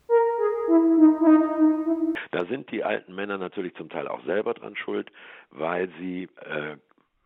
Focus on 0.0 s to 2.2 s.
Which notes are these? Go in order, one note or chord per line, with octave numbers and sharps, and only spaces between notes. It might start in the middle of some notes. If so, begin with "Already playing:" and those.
A#4
G#4
E4
D#4
E4
D#4
D#4
E4